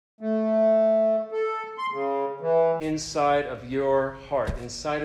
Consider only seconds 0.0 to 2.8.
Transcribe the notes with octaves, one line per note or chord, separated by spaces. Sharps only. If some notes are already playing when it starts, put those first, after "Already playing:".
A3
A4
C6
C#3
E3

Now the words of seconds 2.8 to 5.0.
inside of your heart, inside